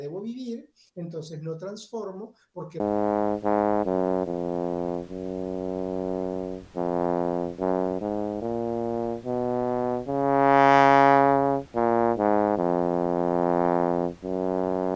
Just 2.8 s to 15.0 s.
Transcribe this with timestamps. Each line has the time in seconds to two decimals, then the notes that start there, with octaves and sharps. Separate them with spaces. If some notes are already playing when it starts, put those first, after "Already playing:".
Already playing: G#2
3.44 G#2
3.85 F#2
4.26 F2
5.09 F#2
6.76 F2
7.59 F#2
8.01 G#2
8.42 A#2
9.25 B2
10.08 C#3
11.75 A#2
12.17 G#2
12.58 F2
14.24 F#2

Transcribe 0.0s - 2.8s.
debo vivir, entonces no transformo porque